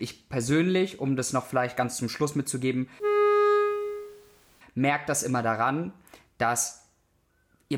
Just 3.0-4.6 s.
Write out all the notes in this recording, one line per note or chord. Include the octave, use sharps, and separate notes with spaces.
G#4